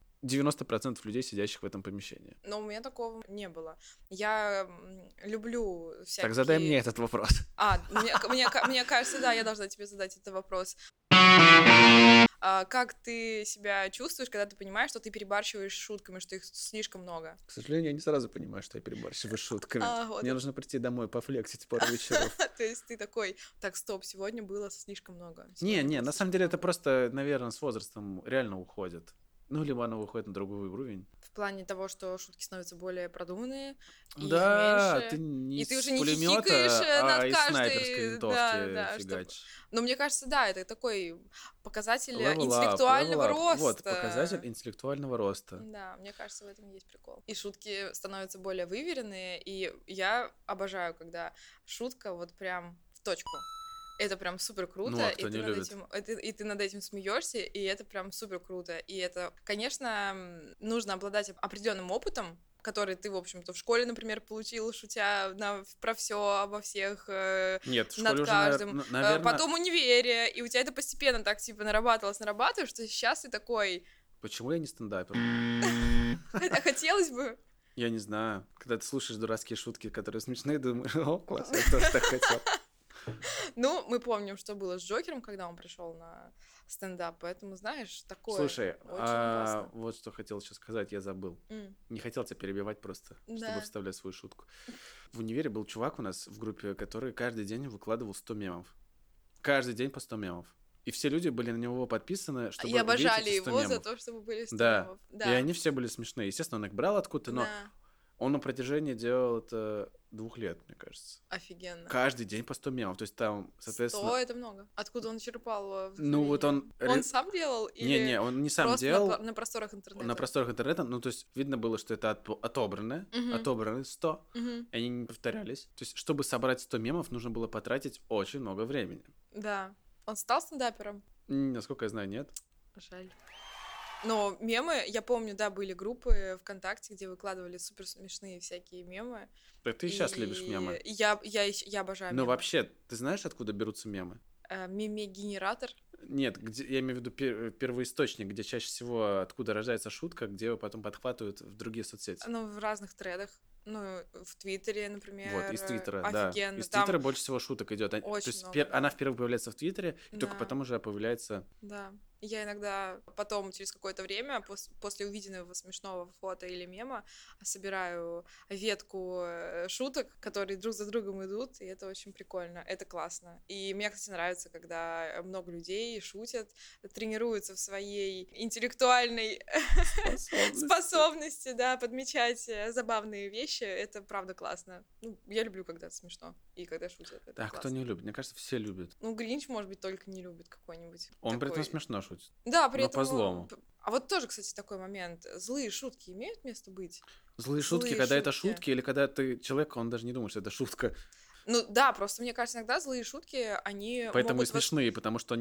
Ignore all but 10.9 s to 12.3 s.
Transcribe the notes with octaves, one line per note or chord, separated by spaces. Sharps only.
F#3
E3
A#2 A#4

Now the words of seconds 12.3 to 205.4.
А, как ты себя чувствуешь, когда ты понимаешь, что ты перебарщиваешь шутками, что их слишком много? К сожалению, я не сразу понимаю, что я перебарщиваю шутками. А, вот Мне это. нужно прийти домой, пофлексить пару вечеров. То есть ты такой, так, стоп, сегодня было слишком много. Не, не, на самом деле это много». просто, наверное, с возрастом реально уходит. Ну, либо оно выходит на другой уровень. В плане того, что шутки становятся более продуманные, да, меньше. ты не И ты уже не пулемета, хихикаешь, э, над а из каждой- снайперской винтовки да, да, чтоб- фигачишь. Но мне кажется, да, это такой показатель Level интеллектуального up. роста. Вот, показатель интеллектуального роста. Да, мне кажется, в этом есть прикол. И шутки становятся более выверенные, и я обожаю, когда шутка вот прям в точку. Это прям супер круто, Ну, а и, ты над любит? этим, ты, и ты над этим смеешься, и это прям супер круто. И это, конечно, нужно обладать определенным опытом, который ты, в общем-то, в школе, например, получил, шутя на, про все, обо всех, э, Нет, в над уже, каждым. навер- Э, наверное... Потом универе, и у тебя это постепенно так, типа, нарабатывалось, нарабатываешь, что сейчас ты такой, Почему я не стендапер? «А хотелось бы. Я не знаю. Когда ты слушаешь дурацкие шутки, которые смешные, думаешь, о, класс, я тоже так хотел. Ну, мы помним, что было с Джокером, когда он пришел на стендап, поэтому, знаешь, такое Слушай, а, вот что хотел сейчас сказать, я забыл. Не хотел тебя перебивать просто, Да. чтобы вставлять свою шутку. В универе был чувак у нас в группе, который каждый день выкладывал 100 мемов. Каждый день по 100 мемов. И все люди были на него подписаны, чтобы И обожали увидеть эти 100 его за мемов. то, чтобы были 100 Да. мемов. И они все были смешные. Естественно, он их брал откуда-то, но Да. Он на протяжении делал это двух лет, мне кажется. Офигенно. Каждый день по 100 мемов. То есть там, соответственно... 100 это много. Откуда он черпал? э, Ну вот он... Он сам делал? Или Не-не, он не сам делал. На, на просторах интернета? На просторах интернета, ну, то есть видно было, что это от- отобранное, Мгм. отобраны 100, Мгм. и они не повторялись. То есть, чтобы собрать 100 мемов, нужно было потратить очень много времени. Да. Он стал стендапером? Насколько я знаю, нет. Жаль. Но мемы, я помню, да, были группы ВКонтакте, где выкладывали супер смешные всякие мемы. Да ты сейчас любишь мемы. И Я, я, я обожаю Но мемы. вообще, ты знаешь, откуда берутся мемы? Э, Меме-генератор. Нет, где, я имею в виду пер- первоисточник, где чаще всего откуда рождается шутка, где его потом подхватывают в другие соцсети. Ну, в разных тредах. Ну, в Твиттере, например. Вот, из Твиттера, да. Из Там- Твиттера больше всего шуток идет. То Очень есть много, пер- она впервые появляется в Твиттере, и только Да. потом уже появляется... Да. Я иногда потом, через какое-то время, пос- после увиденного смешного фото или мема, собираю ветку э, шуток, которые друг за другом идут, и это очень прикольно, это классно. И мне, кстати, нравится, когда много людей шутят, тренируются в своей интеллектуальной способности, да, подмечать э, забавные вещи, это правда классно. Ну, я люблю, когда это смешно, и когда шутят, это А кто классно. не любит? Мне кажется, все любят. Ну, Гринч, может быть, только не любит какой-нибудь. Он при этом такой- смешно шутит. да, при Но этом... по-злому. А вот тоже, кстати, такой момент. Злые шутки имеют место быть? Злые шутки, Злые когда это шутки. шутки, или когда ты человек, он даже не думает, что это шутка. Ну да, просто мне кажется, иногда злые шутки, они Поэтому и смешные, потому что он